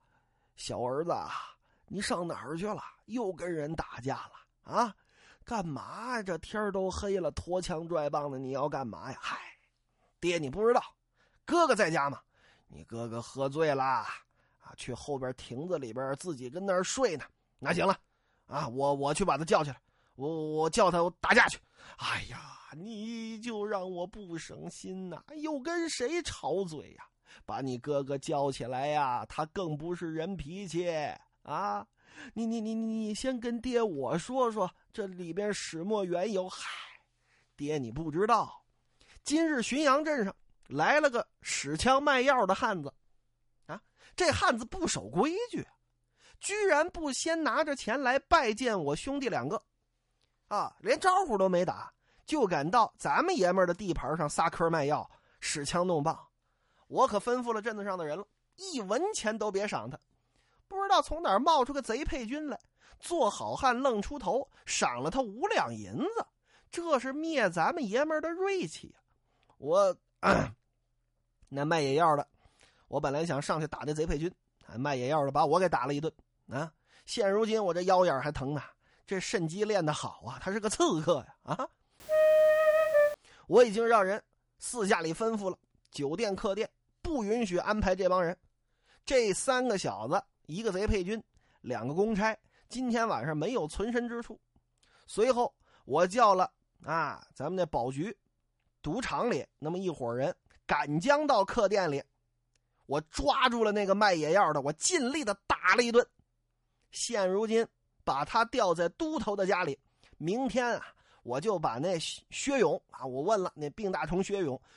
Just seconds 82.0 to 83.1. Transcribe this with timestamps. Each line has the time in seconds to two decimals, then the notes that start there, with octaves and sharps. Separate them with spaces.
82.09 D#5
82.93 D5